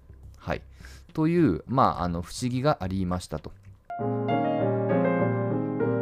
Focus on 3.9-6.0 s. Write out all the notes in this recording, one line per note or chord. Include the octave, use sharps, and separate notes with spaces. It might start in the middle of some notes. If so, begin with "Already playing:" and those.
Already playing: F5
A#2 G#3 C4
D#3 A#3 C#4 F5
D#5
A#2 G3 C#4
F3 G#3 C4 C#5
C5
A#2 G3 C4
D#3 G#3 C4
A#2 G3 C4 A#4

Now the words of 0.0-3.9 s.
はい、という、まあ、あの不思議がありましたと。